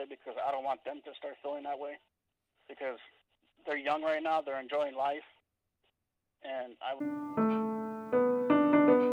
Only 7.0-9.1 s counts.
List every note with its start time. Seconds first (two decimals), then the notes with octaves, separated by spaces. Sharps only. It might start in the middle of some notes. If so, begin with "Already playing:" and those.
Already playing: D4
7.37 A3
8.12 B3
8.50 D4
8.73 D4
8.88 B3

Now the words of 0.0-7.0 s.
it because I don't want them to start feeling that way. Because they're young right now, they're enjoying life, and I'd